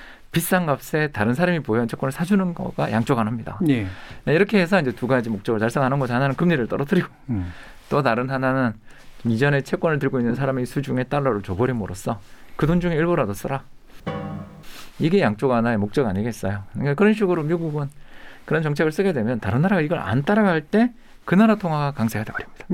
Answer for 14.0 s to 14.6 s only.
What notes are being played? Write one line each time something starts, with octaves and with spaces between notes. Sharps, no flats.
G2 D#3 G#3 B4 C#5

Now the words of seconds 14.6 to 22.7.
이게 양쪽 하나의 목적 아니겠어요. 그러니까 그런 식으로 미국은 그런 정책을 쓰게 되면 다른 나라가 이걸 안 따라갈 때 그 나라 통화가 강세가 돼버립니다.